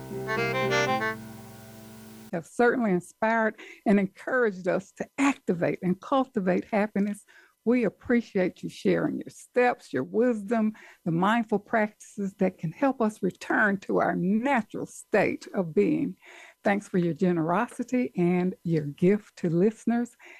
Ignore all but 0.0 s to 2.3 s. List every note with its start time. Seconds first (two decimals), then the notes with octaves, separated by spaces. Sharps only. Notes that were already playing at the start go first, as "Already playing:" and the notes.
Already playing: C2
0.10 C3 G3
0.28 A3
0.36 C2 A#3
0.53 C4
0.62 C3 G3
0.70 A#3 D4
0.86 A2 C4
1.00 A3